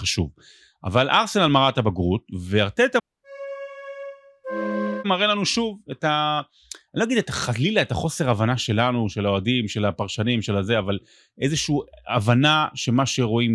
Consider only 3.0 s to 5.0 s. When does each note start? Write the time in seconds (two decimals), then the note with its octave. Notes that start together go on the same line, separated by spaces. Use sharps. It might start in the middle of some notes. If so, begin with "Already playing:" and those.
3.23 C#5
4.45 G#3 E4 C5 C#5